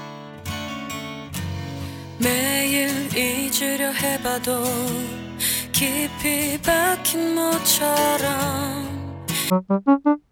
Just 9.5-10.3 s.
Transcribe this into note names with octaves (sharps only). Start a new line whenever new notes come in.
F#3
G3
C#4
D4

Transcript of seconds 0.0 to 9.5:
매일 잊으려 해봐도 깊이 박힌 모처럼